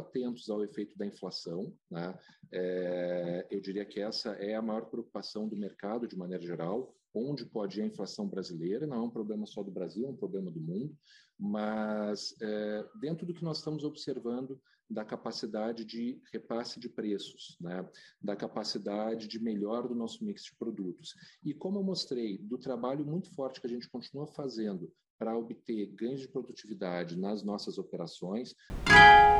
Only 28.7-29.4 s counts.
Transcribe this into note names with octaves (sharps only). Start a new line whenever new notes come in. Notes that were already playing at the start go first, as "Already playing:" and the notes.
G#4 B4 F5 G5